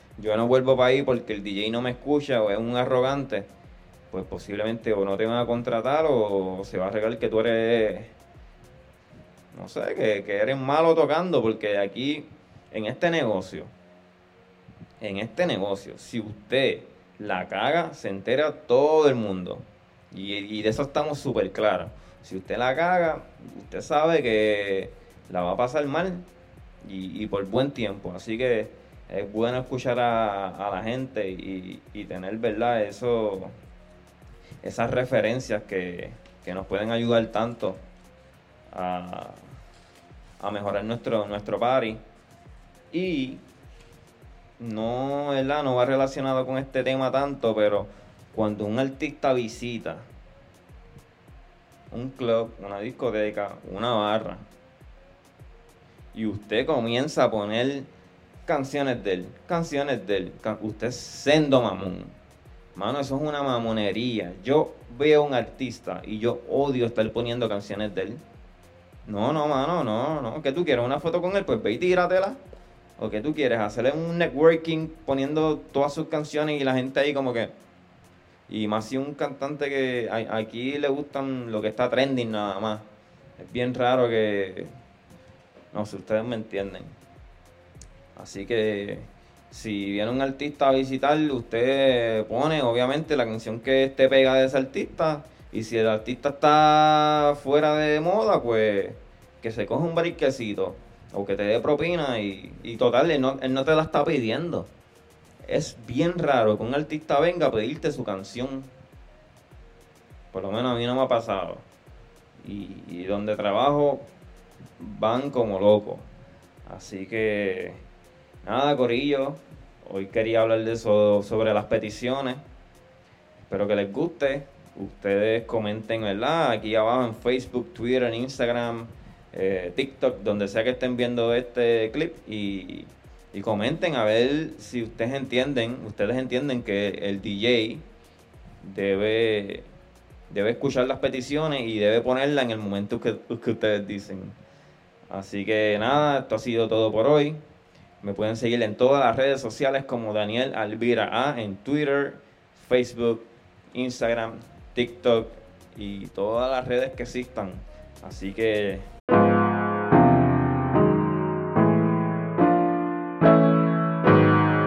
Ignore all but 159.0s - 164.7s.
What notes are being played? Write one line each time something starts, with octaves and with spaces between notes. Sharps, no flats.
G#2 F3 G#3 B3
E2 C3 F3 A#3 D4
F#2 D#3 G#3
A2 E3 G#3
F3 A#3 D4 F4
E3 A3 C#4 E4
G#2 D#3 F#3 B3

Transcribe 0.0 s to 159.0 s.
yo no vuelvo para ahí porque el DJ no me escucha o es un arrogante, pues posiblemente o no te van a contratar o se va a regalar que tú eres, no sé, que, que eres malo tocando porque aquí en este negocio, en este negocio, si usted la caga, se entera todo el mundo. Y, y de eso estamos súper claros. Si usted la caga, usted sabe que la va a pasar mal y, por buen tiempo. Así que es bueno escuchar a, la gente y, tener, ¿verdad? Eso, esas referencias que, nos pueden ayudar tanto a, mejorar nuestro, nuestro party. Y no, ¿verdad? No va relacionado con este tema tanto, pero cuando un artista visita un club, una discoteca, una barra, y usted comienza a poner canciones de él, canciones de él, usted es sendo mamón. Mano, eso es una mamonería. Yo veo a un artista y yo odio estar poniendo canciones de él. No, no, mano, no, no. ¿Qué tú quieres? ¿Una foto con él? Pues ve y tíratela. ¿O qué tú quieres? Hacerle un networking poniendo todas sus canciones y la gente ahí como que... Y más si un cantante que aquí le gustan lo que está trending nada más. Es bien raro que... No sé, ustedes me entienden. Así que si viene un artista a visitar, usted pone obviamente la canción que esté pega de ese artista. Y si el artista está fuera de moda, pues que se coja un bariquecito. o que te dé propina y, y total, él no, él no te la está pidiendo. Es bien raro que un artista venga a pedirte su canción. Por lo menos a mí no me ha pasado. Y donde trabajo van como locos. Así que, nada, Corillo. Hoy quería hablar de eso, sobre las peticiones. Espero que les guste. Ustedes comenten, ¿verdad? Aquí abajo en Facebook, Twitter, Instagram, eh, TikTok, donde sea que estén viendo este clip. Y, y comenten a ver si ustedes entienden, ustedes entienden que el DJ debe, debe escuchar las peticiones y debe ponerla en el momento que, que ustedes dicen. Así que nada, esto ha sido todo por hoy. Me pueden seguir en todas las redes sociales como Daniel Alvira A en Twitter, Facebook, Instagram, TikTok y todas las redes que existan. Así que